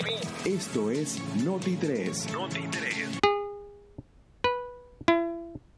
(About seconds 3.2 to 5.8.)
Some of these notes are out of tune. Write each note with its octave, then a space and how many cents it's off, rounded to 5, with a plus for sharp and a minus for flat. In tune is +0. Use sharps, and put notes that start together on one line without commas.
G#4 -30
B4 -10
E4 +35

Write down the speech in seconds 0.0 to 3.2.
Esto es Noti 3, Noti 3.